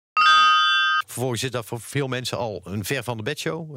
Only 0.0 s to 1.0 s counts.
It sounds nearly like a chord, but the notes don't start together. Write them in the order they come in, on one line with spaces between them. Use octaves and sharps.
D#6 F6 G6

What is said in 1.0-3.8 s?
Vervolgens is dat voor veel mensen al een ver van de bedshow.